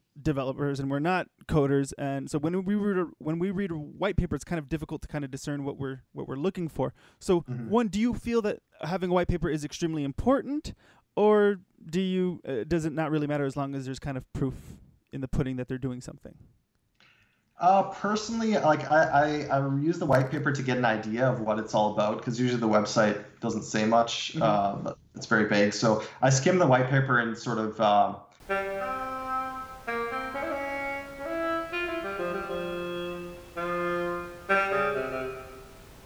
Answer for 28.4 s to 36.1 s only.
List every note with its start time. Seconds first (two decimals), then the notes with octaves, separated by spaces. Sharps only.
28.50 G3
28.80 C4
29.87 A#3
30.12 C4
30.35 C#4
30.43 E4
30.51 C#4
31.19 C#4
31.26 E4
31.72 F4
31.88 E4
32.04 G3
32.19 F3
32.33 G3
32.49 F3
33.57 F3
34.49 G3
34.72 C#3
34.95 C3
35.11 C3